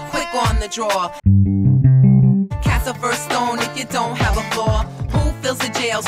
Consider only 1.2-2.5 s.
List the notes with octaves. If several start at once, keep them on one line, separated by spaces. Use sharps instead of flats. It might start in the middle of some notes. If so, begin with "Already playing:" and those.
G2
G2
C3
C3
G3
G3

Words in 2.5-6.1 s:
Cast the first stone if you don't have a flaw. Who fills the jails?